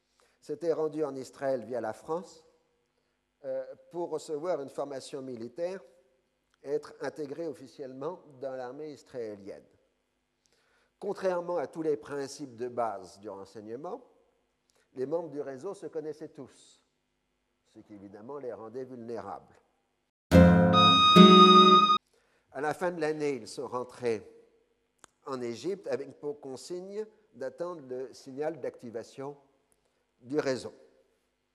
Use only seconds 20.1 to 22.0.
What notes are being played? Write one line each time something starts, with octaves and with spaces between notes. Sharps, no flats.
F2 G#2 C5
D#6
F#3 G#3 D#4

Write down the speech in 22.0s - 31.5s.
À la fin de l'année, ils sont rentrés en Égypte avec pour consigne d'attendre le signal d'activation du réseau.